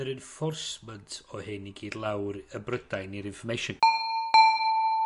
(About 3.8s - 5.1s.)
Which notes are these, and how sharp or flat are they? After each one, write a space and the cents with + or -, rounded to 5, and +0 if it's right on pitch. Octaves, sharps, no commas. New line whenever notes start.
A5 +40
A5 +15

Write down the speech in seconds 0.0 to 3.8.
yr enforcement o hyn i gyd lawr y Brydain i'r Information